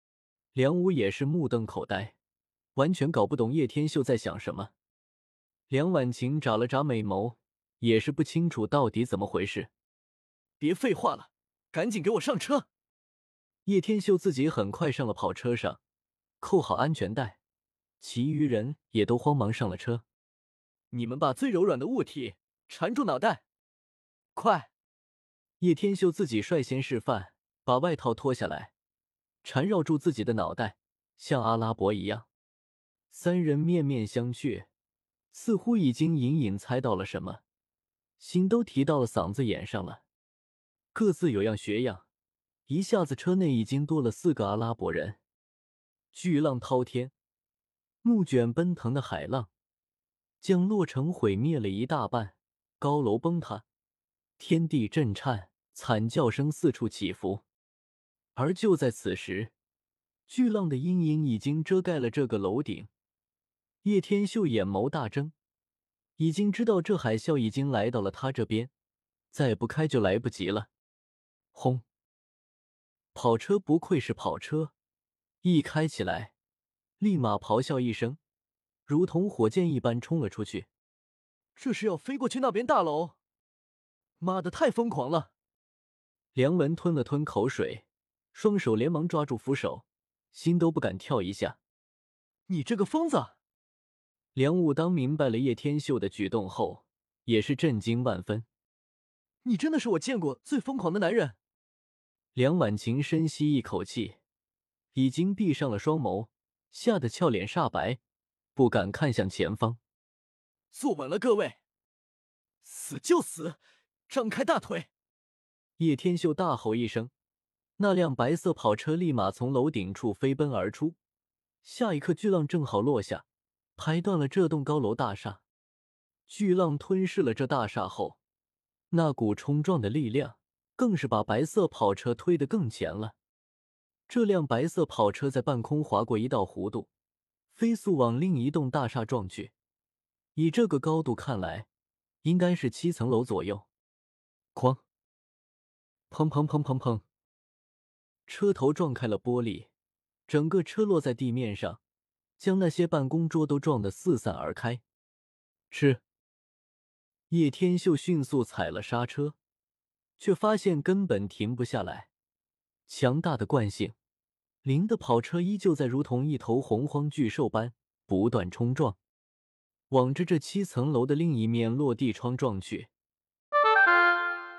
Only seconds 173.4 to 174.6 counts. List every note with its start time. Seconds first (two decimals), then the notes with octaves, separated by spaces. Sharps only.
173.53 D5
173.64 A4
173.75 G5
173.86 F4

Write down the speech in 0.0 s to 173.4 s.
梁武也是目瞪口呆，完全搞不懂叶天秀在想什么。梁婉晴眨了眨美眸，也是不清楚到底怎么回事。别废话了，赶紧给我上车！叶天秀自己很快上了跑车上，扣好安全带，其余人也都慌忙上了车。你们把最柔软的物体缠住脑袋，快！叶天秀自己率先示范，把外套脱下来，缠绕住自己的脑袋，像阿拉伯一样。三人面面相觑，似乎已经隐隐猜到了什么，心都提到了嗓子眼上了，各自有样学样。一下子，车内已经多了四个阿拉伯人。巨浪滔天，怒卷奔腾的海浪，将洛城毁灭了一大半，高楼崩塌，天地震颤，惨叫声四处起伏。而就在此时，巨浪的阴影已经遮盖了这个楼顶。叶天秀眼眸大睁，已经知道这海啸已经来到了他这边，再不开就来不及了。轰！跑车不愧是跑车，一开起来，立马咆哮一声，如同火箭一般冲了出去。这是要飞过去那边大楼？妈的，太疯狂了！梁文吞了吞口水，双手连忙抓住扶手，心都不敢跳一下。你这个疯子！梁武当明白了叶天秀的举动后，也是震惊万分。你真的是我见过最疯狂的男人！梁婉晴深吸一口气，已经闭上了双眸，吓得俏脸煞白，不敢看向前方。坐稳了，各位，死就死，张开大腿！叶天秀大吼一声，那辆白色跑车立马从楼顶处飞奔而出。下一刻，巨浪正好落下，拍断了这栋高楼大厦。巨浪吞噬了这大厦后，那股冲撞的力量。更是把白色跑车推得更前了。这辆白色跑车在半空划过一道弧度，飞速往另一栋大厦撞去。以这个高度看来，应该是七层楼左右。哐！砰砰砰砰砰！车头撞开了玻璃，整个车落在地面上，将那些办公桌都撞得四散而开。是叶天秀迅速踩了刹车。却发现根本停不下来，强大的惯性，林的跑车依旧在如同一头洪荒巨兽般不断冲撞，往着这七层楼的另一面落地窗撞去。